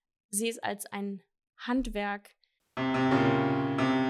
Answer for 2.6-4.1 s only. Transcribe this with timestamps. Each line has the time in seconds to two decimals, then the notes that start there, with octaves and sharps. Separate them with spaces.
2.77 C3
2.94 C3
3.11 A#2 C#3
3.78 C3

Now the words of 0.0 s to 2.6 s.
sehe es als ein Handwerk,